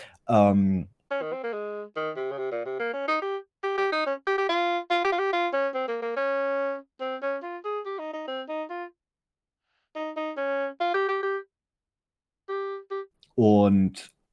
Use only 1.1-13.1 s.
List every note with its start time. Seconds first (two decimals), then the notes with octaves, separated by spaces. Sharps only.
1.11 C#4
1.22 D#3
1.32 C4
1.44 A#3
1.53 G#3
1.96 D#3
2.16 C3
2.31 C#3
2.38 C3
2.52 A#2
2.66 C3
2.79 A#3
2.93 C#4
3.08 D#4
3.22 G4
3.63 G4
3.78 G4
3.92 D#4
4.06 C#4
4.27 G4
4.38 G4
4.49 F4
4.90 F4
5.05 G4
5.12 F4
5.19 G4
5.33 F4
5.53 C#4
5.75 C4
5.88 A#3
6.02 A#3
6.16 C#4
7.01 C4
7.22 C#4
7.43 F4
7.65 G#4
7.86 G4
7.99 D#4
8.13 D#4
8.28 C4
8.49 D#4
8.70 F4
9.96 D#4
10.17 D#4
10.37 C#4
10.80 F4
10.94 G4
11.09 G4
11.23 G4
12.49 G4
12.91 G4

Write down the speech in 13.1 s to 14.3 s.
und